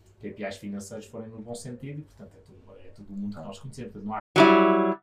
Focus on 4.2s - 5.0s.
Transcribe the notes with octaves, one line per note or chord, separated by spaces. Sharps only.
F#3 G3 E4